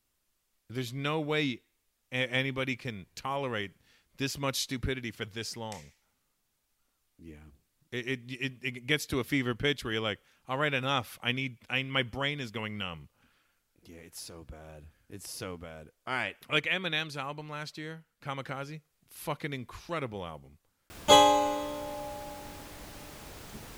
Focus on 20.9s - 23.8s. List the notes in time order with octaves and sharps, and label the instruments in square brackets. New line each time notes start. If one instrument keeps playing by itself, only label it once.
[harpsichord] D4 G#4 C5 G#5 B5